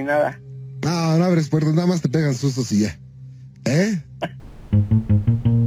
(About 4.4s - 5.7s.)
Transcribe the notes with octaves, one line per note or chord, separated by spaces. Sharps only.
G#2
A2
G#2
A#2
A#2